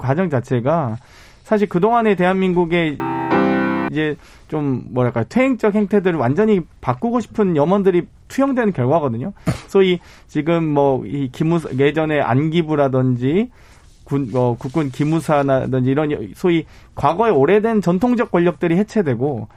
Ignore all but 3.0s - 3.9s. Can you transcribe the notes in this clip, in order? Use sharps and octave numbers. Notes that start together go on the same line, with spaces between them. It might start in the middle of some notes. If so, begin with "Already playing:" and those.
Already playing: E2 C3 E3
G2 E3 C4 G4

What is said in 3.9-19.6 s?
이제 좀 뭐랄까 퇴행적 행태들을 완전히 바꾸고 싶은 염원들이 투영되는 결과거든요. 소위 지금 뭐이 기무 예전에 안기부라든지 군, 어, 국군 기무사라든지 이런 소위 과거의 오래된 전통적 권력들이 해체되고